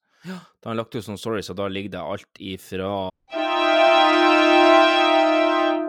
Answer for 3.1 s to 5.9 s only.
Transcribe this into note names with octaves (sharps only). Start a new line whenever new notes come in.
D#4 F4 E5 G5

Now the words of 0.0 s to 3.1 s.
da har han lagt ut sånne stories, og da ligger det alt ifra